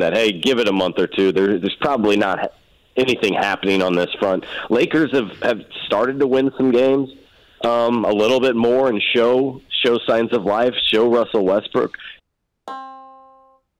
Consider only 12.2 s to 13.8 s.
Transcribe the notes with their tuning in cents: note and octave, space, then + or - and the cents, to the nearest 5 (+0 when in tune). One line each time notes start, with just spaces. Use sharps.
C4 +25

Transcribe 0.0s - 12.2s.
That hey, give it a month or two. There, there's probably not anything happening on this front. Lakers have have started to win some games um, a little bit more and show show signs of life. Show Russell Westbrook,